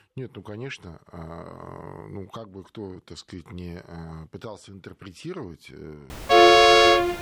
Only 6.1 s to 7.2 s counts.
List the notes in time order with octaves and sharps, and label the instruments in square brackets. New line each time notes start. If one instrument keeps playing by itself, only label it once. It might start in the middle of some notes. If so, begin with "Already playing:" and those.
[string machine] F4 [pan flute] A4 [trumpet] C#5 [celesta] F5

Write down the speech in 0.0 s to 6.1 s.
Нет, ну, конечно, а, ну, как бы кто, так сказать, не а, пытался интерпретировать э,